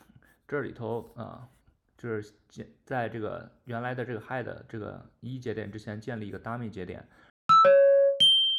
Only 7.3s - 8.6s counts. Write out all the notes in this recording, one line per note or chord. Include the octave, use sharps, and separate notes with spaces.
E6
C#5
G7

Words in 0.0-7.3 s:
这里头啊，就是建在这个原来的这个 head 这个一节点之前建立一个 dummy 节点